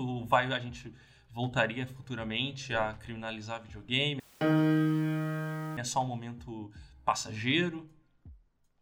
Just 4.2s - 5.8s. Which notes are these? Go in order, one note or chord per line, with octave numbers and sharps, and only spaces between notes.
D#3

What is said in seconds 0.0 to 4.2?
Ou vai a gente voltaria futuramente a criminalizar videogame?